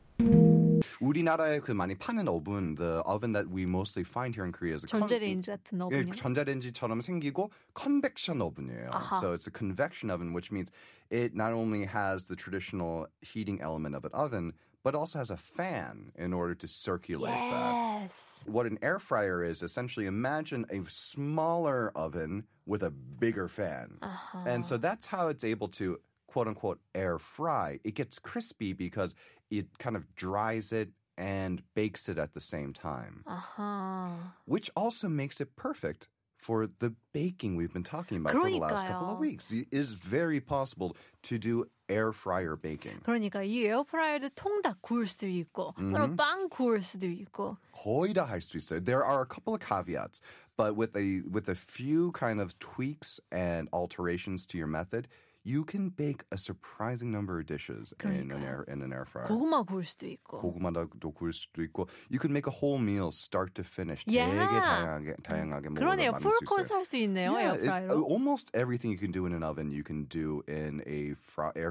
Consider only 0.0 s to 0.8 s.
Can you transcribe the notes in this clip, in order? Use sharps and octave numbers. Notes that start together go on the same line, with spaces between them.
A#3
G#3
E3